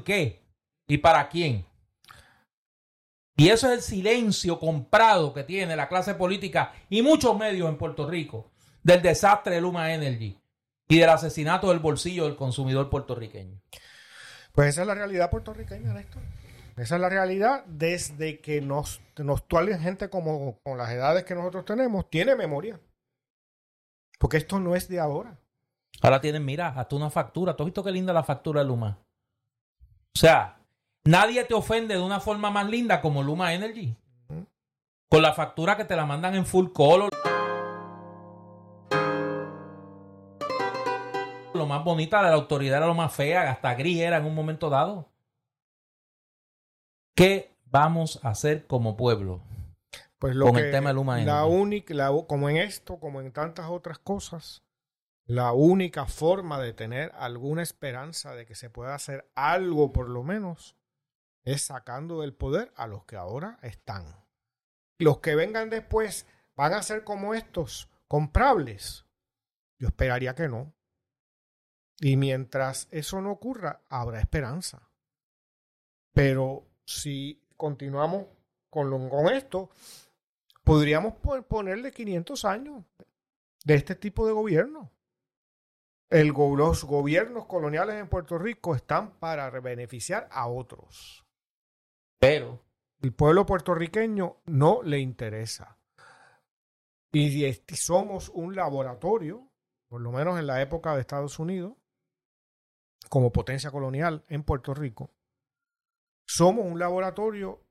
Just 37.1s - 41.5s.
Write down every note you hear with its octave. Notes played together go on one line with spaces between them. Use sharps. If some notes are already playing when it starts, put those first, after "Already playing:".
D5
G#2 F3 G#4 C5
G2 D#3 G#4 C5
D5
C5
B2 G4 B4
C5
G4 B4
G4 B4